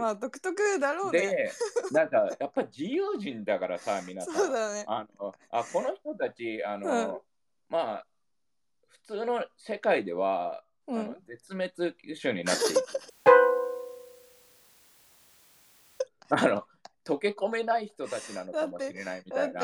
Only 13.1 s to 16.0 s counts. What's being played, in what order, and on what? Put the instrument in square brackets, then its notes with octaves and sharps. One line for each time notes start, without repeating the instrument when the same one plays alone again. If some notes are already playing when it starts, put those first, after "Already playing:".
[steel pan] B4 C5 G#5